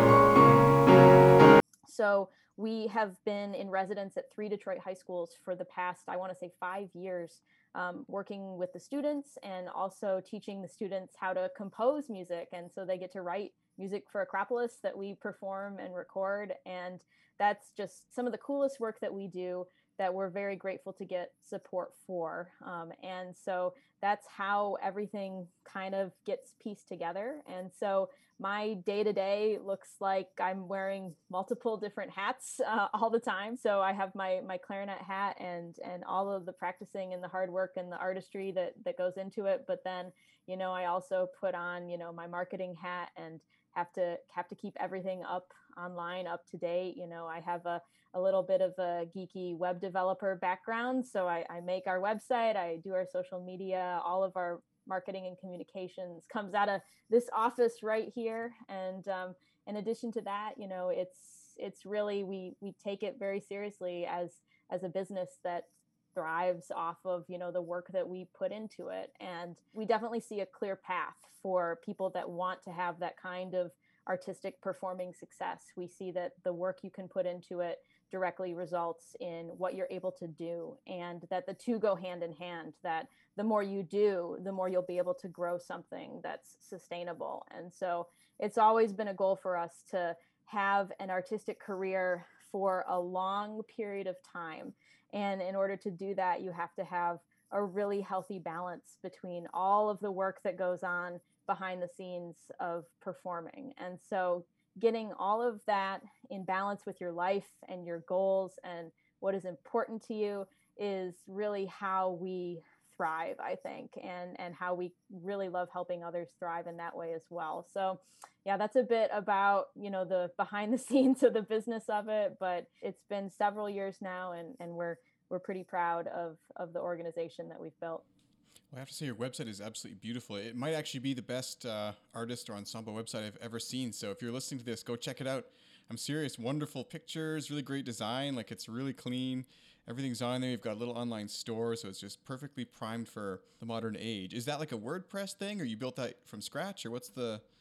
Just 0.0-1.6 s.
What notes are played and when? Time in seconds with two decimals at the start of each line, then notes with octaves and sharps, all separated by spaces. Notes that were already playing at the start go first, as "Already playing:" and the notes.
Already playing: A#2 G#3 C#4 A#5
0.09 C#6
0.36 C#3 A#3 C#4 C#6
0.87 C#3 F#3 A#3 C#4
1.39 D#3 G#3 C#4 A#4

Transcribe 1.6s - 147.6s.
so we have been in residence at three Detroit high schools for the past, I want to say, five years, um, working with the students and also teaching the students how to compose music. And so they get to write music for Acropolis that we perform and record. And that's just some of the coolest work that we do that we're very grateful to get support for. Um, and so that's how everything kind of gets pieced together. And so my day to day looks like I'm wearing multiple different hats uh, all the time. So I have my my clarinet hat and and all of the practicing and the hard work and the artistry that that goes into it. But then you know I also put on you know my marketing hat and have to have to keep everything up online up to date you know i have a, a little bit of a geeky web developer background so I, I make our website i do our social media all of our marketing and communications comes out of this office right here and um, in addition to that you know it's it's really we we take it very seriously as as a business that thrives off of you know the work that we put into it. And we definitely see a clear path for people that want to have that kind of artistic performing success. We see that the work you can put into it directly results in what you're able to do and that the two go hand in hand that the more you do the more you'll be able to grow something that's sustainable. And so it's always been a goal for us to have an artistic career for a long period of time. And in order to do that, you have to have a really healthy balance between all of the work that goes on behind the scenes of performing. And so, getting all of that in balance with your life and your goals and what is important to you is really how we thrive i think and and how we really love helping others thrive in that way as well so yeah that's a bit about you know the behind the scenes of the business of it but it's been several years now and and we're we're pretty proud of of the organization that we've built well, I have to say your website is absolutely beautiful. It might actually be the best uh, artist or ensemble website I've ever seen. So if you're listening to this, go check it out. I'm serious. Wonderful pictures, really great design. Like it's really clean. Everything's on there. You've got a little online store, so it's just perfectly primed for the modern age. Is that like a WordPress thing, or you built that from scratch, or what's the